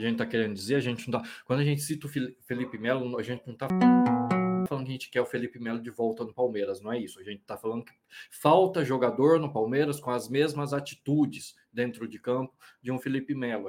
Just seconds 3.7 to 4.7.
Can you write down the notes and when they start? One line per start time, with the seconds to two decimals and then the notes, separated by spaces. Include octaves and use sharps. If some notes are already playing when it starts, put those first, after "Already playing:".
Already playing: F#3
3.81 B3
4.06 A#2
4.31 F#3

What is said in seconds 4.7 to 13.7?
falando que a gente quer o Felipe Melo de volta no Palmeiras, não é isso. A gente está falando que falta jogador no Palmeiras com as mesmas atitudes dentro de campo de um Felipe Melo.